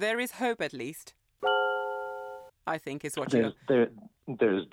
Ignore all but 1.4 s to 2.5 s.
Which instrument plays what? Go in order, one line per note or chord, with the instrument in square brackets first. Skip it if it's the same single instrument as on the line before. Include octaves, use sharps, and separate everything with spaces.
[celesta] G#4 C5 F#5 A5 F6 F#7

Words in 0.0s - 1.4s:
there is hope, at least.